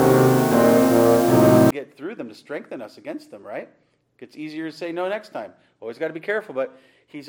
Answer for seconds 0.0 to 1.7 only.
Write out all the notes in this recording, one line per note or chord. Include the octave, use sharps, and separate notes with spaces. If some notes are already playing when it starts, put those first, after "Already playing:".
Already playing: C3 D#3 A#3 C#4 F#4 A4
A#2 F3 C4 D#4
A#2
A2 C3 F#3 C4 D#4